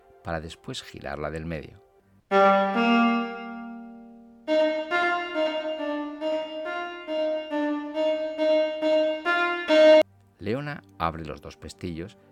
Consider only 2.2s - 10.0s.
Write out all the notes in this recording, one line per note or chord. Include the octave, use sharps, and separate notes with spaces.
G3
A#3
D#4
F4
D#4
D4
D#4
F4
D#4
D4
D#4
D#4
D#4
F4
D#4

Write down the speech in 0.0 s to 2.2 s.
para después girarla del medio.